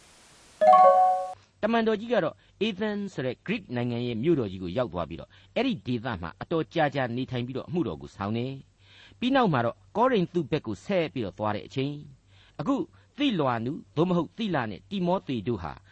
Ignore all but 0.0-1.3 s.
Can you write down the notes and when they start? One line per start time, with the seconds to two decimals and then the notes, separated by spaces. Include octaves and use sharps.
0.61 D#5
0.67 F#5
0.73 C#6
0.78 F#5
0.84 C#5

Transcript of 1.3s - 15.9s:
တမန်တော်ကြီးကတော့အေသန်ဆိုတဲ့ Greek နိုင်ငံရဲ့မြို့တော်ကြီးကိုရောက်သွားပြီးတော့အဲ့ဒီဒေသမှာအတော်ကြာကြာနေထိုင်ပြီးတော့အမှုတော်ကိုဆောင်နေ။ ပြီးနောက်မှာတော့ကောရိန္သုဘက်ကိုဆက်ပြီးတော့သွားတဲ့အချိန်အခုသိလွာနုသို့မဟုတ်သိလာနဲ့တိမောသေတို့ဟာ